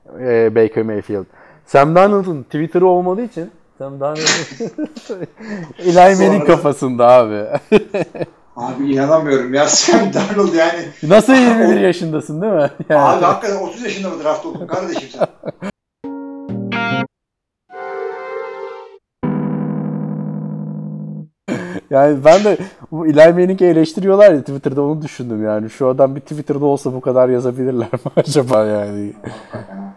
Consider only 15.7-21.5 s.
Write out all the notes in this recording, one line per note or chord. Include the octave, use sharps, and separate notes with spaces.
C#4 A#4
A#2 G3
A#3 A#4 F5
C3 G#3 C4
G4 A4 A#4 C5 F#5
C5
D#3 G3 G#3 B3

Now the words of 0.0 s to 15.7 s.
e, Baker Mayfield. Sam Darnold'un Twitter'ı olmadığı için Darnold'un Eli Manning Sonra- kafasında abi. Abi inanamıyorum ya Sam Darnold yani. Nasıl 21 yaşındasın değil mi? Yani, Abi hakikaten 30 yaşında mı draft oldun kardeşim sen?